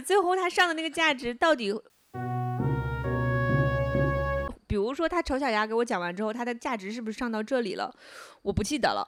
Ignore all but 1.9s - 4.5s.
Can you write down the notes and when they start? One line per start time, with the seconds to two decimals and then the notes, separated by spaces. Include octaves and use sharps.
2.14 B2 F#4
2.59 C#2 A#4
3.04 B2 C#5
3.49 C#2
3.94 C#2